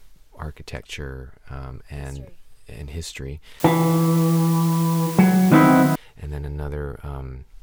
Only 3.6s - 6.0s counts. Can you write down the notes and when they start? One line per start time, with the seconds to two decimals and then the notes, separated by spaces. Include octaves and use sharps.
3.64 E3
5.19 F#3
5.52 D#3 B3 C4 D#4 E4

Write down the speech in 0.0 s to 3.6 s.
architecture um, and history. and history,